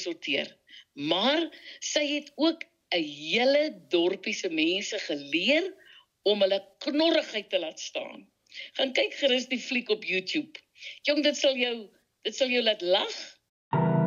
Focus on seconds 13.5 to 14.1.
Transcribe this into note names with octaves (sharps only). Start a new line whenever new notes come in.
C#3 E3 G3 B3 E4 A#4 A#5